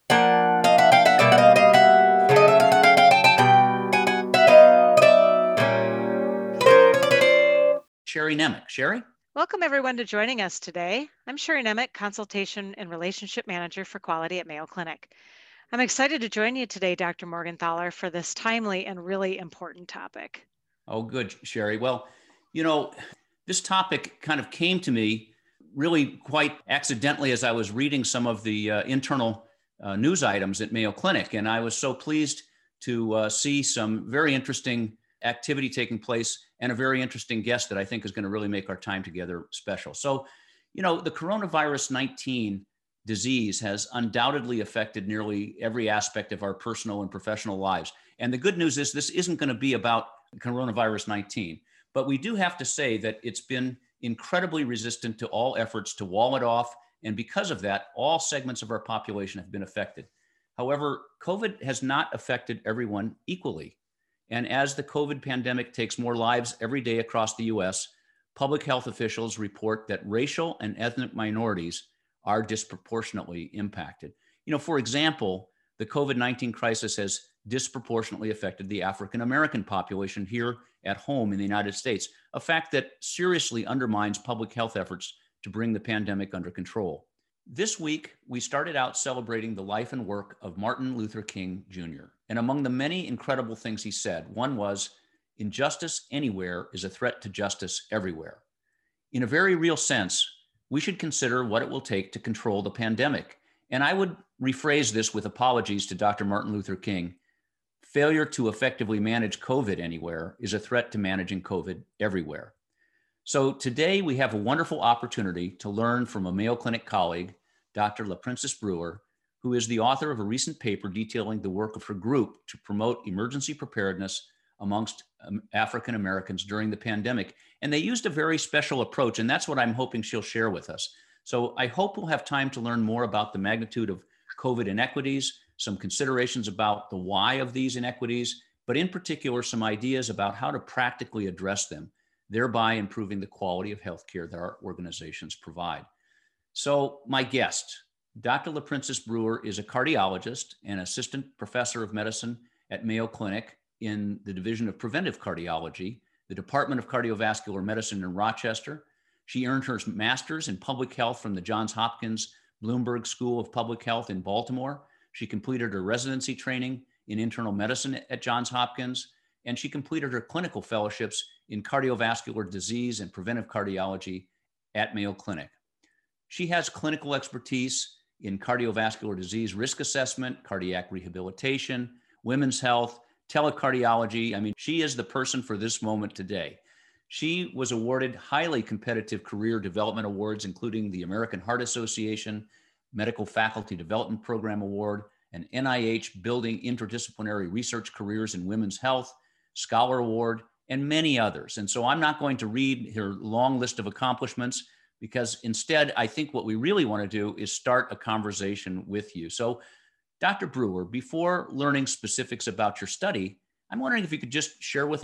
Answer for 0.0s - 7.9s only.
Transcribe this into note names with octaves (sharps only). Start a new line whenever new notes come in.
F3 A#3 D4 F#5
D#5 F5
E5 F#5
F5 G5
E5 F#5
B2 G3 A#3 D5 E5
F#5
D#5 F5
D#5 F5
E5 F#5
C#3 F#3 A3
D#5
E5
F5
F#5
F5 G5
F5 G5
G5 A5
G5 A5
B2 G3 G5
F#5 G#5
F#5 G#5
E5 F#5
F#3 B3 D#4 D#5 F5
D#5
D5 E5
A#2 G3 A#3 C#4
B4
F3 A#3 C#4 A#4 C5
C#5
D5
B4 C#5
C5 D5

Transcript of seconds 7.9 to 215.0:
Sherry Nemec. Sherry? Welcome everyone to joining us today. I'm Sherry Nemec, Consultation and Relationship Manager for Quality at Mayo Clinic. I'm excited to join you today, Dr. Morgenthaler, for this timely and really important topic. Oh, good, Sherry. Well, you know, this topic kind of came to me really quite accidentally as I was reading some of the uh, internal uh, news items at Mayo Clinic. And I was so pleased to uh, see some very interesting activity taking place and a very interesting guest that I think is going to really make our time together special. So, you know, the coronavirus 19 disease has undoubtedly affected nearly every aspect of our personal and professional lives. And the good news is this isn't going to be about coronavirus 19, but we do have to say that it's been incredibly resistant to all efforts to wall it off. And because of that, all segments of our population have been affected. However, COVID has not affected everyone equally. And as the COVID pandemic takes more lives every day across the US, public health officials report that racial and ethnic minorities are disproportionately impacted. You know, for example, the COVID 19 crisis has disproportionately affected the African American population here at home in the United States, a fact that seriously undermines public health efforts to bring the pandemic under control. This week, we started out celebrating the life and work of Martin Luther King Jr. And among the many incredible things he said, one was injustice anywhere is a threat to justice everywhere. In a very real sense, we should consider what it will take to control the pandemic. And I would rephrase this with apologies to Dr. Martin Luther King. Failure to effectively manage COVID anywhere is a threat to managing COVID everywhere. So today we have a wonderful opportunity to learn from a Mayo Clinic colleague, Dr. LaPrincess Brewer, who is the author of a recent paper detailing the work of her group to promote emergency preparedness amongst um, African Americans during the pandemic. And they used a very special approach, and that's what I'm hoping she'll share with us. So I hope we'll have time to learn more about the magnitude of COVID inequities, some considerations about the why of these inequities, but in particular, some ideas about how to practically address them thereby improving the quality of healthcare that our organizations provide. So, my guest, Dr. LaPrincess Brewer, is a cardiologist and assistant professor of medicine at Mayo Clinic in the Division of Preventive Cardiology, the Department of Cardiovascular Medicine in Rochester. She earned her master's in public health from the Johns Hopkins Bloomberg School of Public Health in Baltimore. She completed her residency training in internal medicine at Johns Hopkins, and she completed her clinical fellowships in cardiovascular disease and preventive cardiology at Mayo Clinic. She has clinical expertise in cardiovascular disease risk assessment, cardiac rehabilitation, women's health, telecardiology. I mean, she is the person for this moment today. She was awarded highly competitive career development awards, including the American Heart Association Medical Faculty Development Program Award, an NIH Building Interdisciplinary Research Careers in Women's Health Scholar Award, and many others. And so I'm not going to read her long list of accomplishments because instead, I think what we really want to do is start a conversation with you. So, Dr. Brewer, before learning specifics about your study, I'm wondering if you could just share with